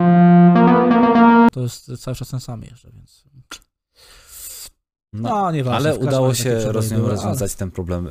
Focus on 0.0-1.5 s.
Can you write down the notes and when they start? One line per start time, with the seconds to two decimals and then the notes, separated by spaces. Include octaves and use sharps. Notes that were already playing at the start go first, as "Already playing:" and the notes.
Already playing: F3
0.55 A#3
0.67 B3
0.91 A#3
1.03 A#3
1.15 A#3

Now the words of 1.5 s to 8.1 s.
to jest cały czas ten sam jeszcze, więc... No, No, nieważne. ale udało się ale- rozwiązać ten problem